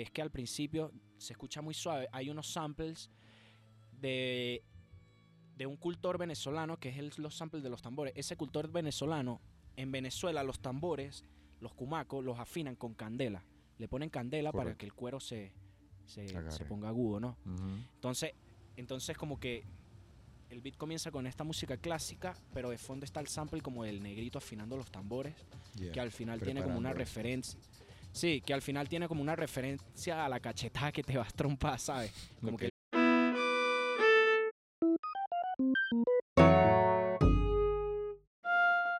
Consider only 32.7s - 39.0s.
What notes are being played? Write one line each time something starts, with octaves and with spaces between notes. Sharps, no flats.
B3 E4
B4 D6
A4
E4
D#6
G5
F5
F#5
C4
G6
A#3
B4
F2 E3 F#3 A3 C#5
A2
G1 F2 D3 G#4
F5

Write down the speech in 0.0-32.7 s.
es que al principio se escucha muy suave. Hay unos samples de, de un cultor venezolano, que es los samples de los tambores. Ese cultor venezolano, en Venezuela los tambores, los cumacos, los afinan con candela. Le ponen candela para que el cuero se, se, ponga agudo, ¿no? Entonces, entonces como que el beat comienza con esta música clásica, pero de fondo está el sample como del negrito afinando los tambores, Yeah. que al final tiene como una referencia. Sí, que al final tiene como una referencia a la cachetada que te vas a trompar, ¿sabes? Como que que